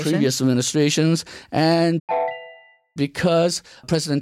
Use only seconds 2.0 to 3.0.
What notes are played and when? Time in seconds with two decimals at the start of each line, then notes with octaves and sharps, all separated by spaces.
2.09 B4 E5 F#5 G5 A5
2.28 B6 F7